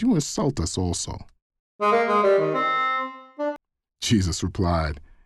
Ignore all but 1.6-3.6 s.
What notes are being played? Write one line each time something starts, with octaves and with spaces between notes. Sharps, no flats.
G#3
A#3
G#3
G3
D#3
C4
D4